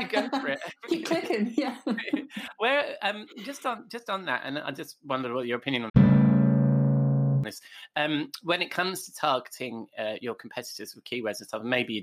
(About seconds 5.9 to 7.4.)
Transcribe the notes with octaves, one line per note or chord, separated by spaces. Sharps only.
C#3 G3 A3